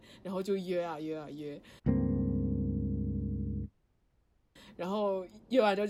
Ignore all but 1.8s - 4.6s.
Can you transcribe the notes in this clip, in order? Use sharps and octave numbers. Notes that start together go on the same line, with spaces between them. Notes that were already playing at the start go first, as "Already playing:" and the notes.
C#2 G2 A#3 C4